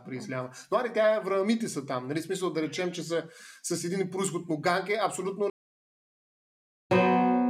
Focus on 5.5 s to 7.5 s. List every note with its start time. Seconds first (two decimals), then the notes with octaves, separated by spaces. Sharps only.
6.91 F#3 B3 C5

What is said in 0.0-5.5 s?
при исляма. Но аре, тя е врамите са там, нали? Смисъл да речем, че са с един происход, но Ганг е абсолютно